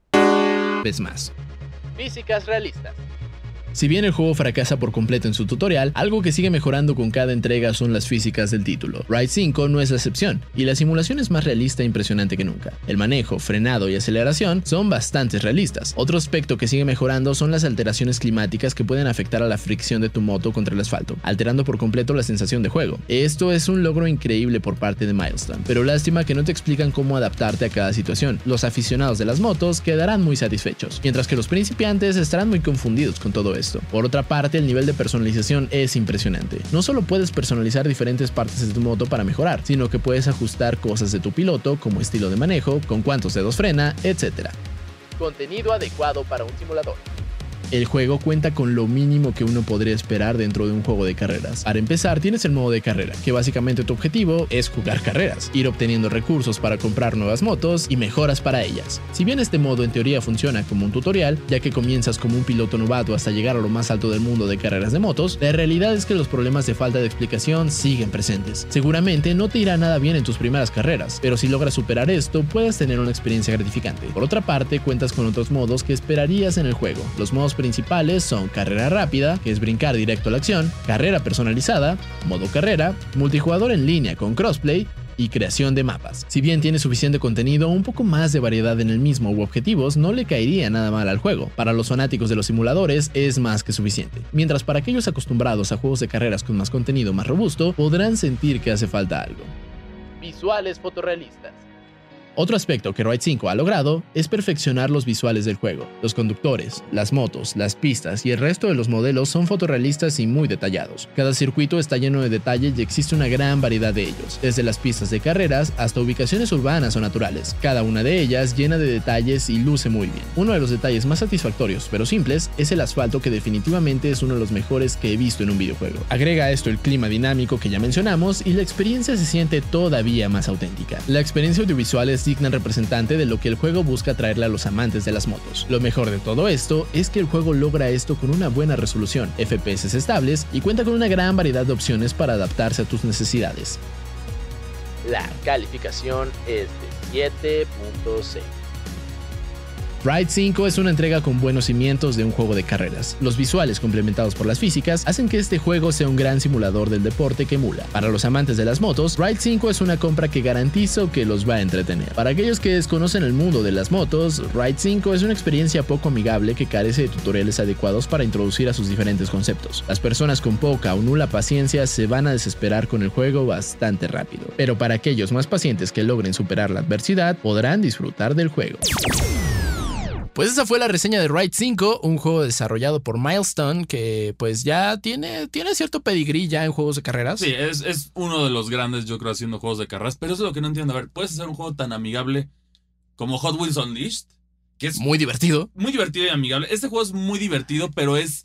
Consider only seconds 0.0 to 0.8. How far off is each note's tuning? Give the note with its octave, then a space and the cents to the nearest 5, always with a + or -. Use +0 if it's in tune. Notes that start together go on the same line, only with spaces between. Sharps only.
G#3 -20 D4 +0 F#4 +10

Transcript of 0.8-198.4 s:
vez más. Físicas realistas. Si bien el juego fracasa por completo en su tutorial, algo que sigue mejorando con cada entrega son las físicas del título. Ride 5 no es la excepción, y la simulación es más realista e impresionante que nunca. El manejo, frenado y aceleración son bastante realistas. Otro aspecto que sigue mejorando son las alteraciones climáticas que pueden afectar a la fricción de tu moto contra el asfalto, alterando por completo la sensación de juego. Esto es un logro increíble por parte de Milestone, pero lástima que no te explican cómo adaptarte a cada situación. Los aficionados de las motos quedarán muy satisfechos, mientras que los principiantes estarán muy confundidos con todo esto. Por otra parte, el nivel de personalización es impresionante. No solo puedes personalizar diferentes partes de tu moto para mejorar, sino que puedes ajustar cosas de tu piloto como estilo de manejo, con cuántos dedos frena, etc. Contenido adecuado para un simulador. El juego cuenta con lo mínimo que uno podría esperar dentro de un juego de carreras. Para empezar, tienes el modo de carrera, que básicamente tu objetivo es jugar carreras, ir obteniendo recursos para comprar nuevas motos y mejoras para ellas. Si bien este modo en teoría funciona como un tutorial, ya que comienzas como un piloto novato hasta llegar a lo más alto del mundo de carreras de motos, la realidad es que los problemas de falta de explicación siguen presentes. Seguramente no te irá nada bien en tus primeras carreras, pero si logras superar esto, puedes tener una experiencia gratificante. Por otra parte, cuentas con otros modos que esperarías en el juego. Los modos principales son carrera rápida, que es brincar directo a la acción, carrera personalizada, modo carrera, multijugador en línea con crossplay, y creación de mapas. Si bien tiene suficiente contenido, un poco más de variedad en el mismo u objetivos no le caería nada mal al juego. Para los fanáticos de los simuladores es más que suficiente. Mientras para aquellos acostumbrados a juegos de carreras con más contenido más robusto, podrán sentir que hace falta algo. Visuales fotorrealistas. Otro aspecto que Ride 5 ha logrado es perfeccionar los visuales del juego. Los conductores, las motos, las pistas y el resto de los modelos son fotorrealistas y muy detallados. Cada circuito está lleno de detalle y existe una gran variedad de ellos, desde las pistas de carreras hasta ubicaciones urbanas o naturales. Cada una de ellas llena de detalles y luce muy bien. Uno de los detalles más satisfactorios pero simples es el asfalto que definitivamente es uno de los mejores que he visto en un videojuego. Agrega a esto el clima dinámico que ya mencionamos y la experiencia se siente todavía más auténtica. La experiencia audiovisual es digna representante de lo que el juego busca traerle a los amantes de las motos. Lo mejor de todo esto es que el juego logra esto con una buena resolución, FPS estables y cuenta con una gran variedad de opciones para adaptarse a tus necesidades. La calificación es de 7.6. Ride 5 es una entrega con buenos cimientos de un juego de carreras. Los visuales complementados por las físicas hacen que este juego sea un gran simulador del deporte que emula. Para los amantes de las motos, Ride 5 es una compra que garantizo que los va a entretener. Para aquellos que desconocen el mundo de las motos, Ride 5 es una experiencia poco amigable que carece de tutoriales adecuados para introducir a sus diferentes conceptos. Las personas con poca o nula paciencia se van a desesperar con el juego bastante rápido. Pero para aquellos más pacientes que logren superar la adversidad, podrán disfrutar del juego. Pues esa fue la reseña de Ride 5, un juego desarrollado por Milestone que pues ya tiene, tiene cierto pedigrí ya en juegos de carreras. Sí, es, es uno de los grandes yo creo haciendo juegos de carreras, pero eso es lo que no entiendo. A ver, ¿puedes hacer un juego tan amigable como Hot Wheels Unleashed? Que es muy divertido. Muy divertido y amigable. Este juego es muy divertido, pero es...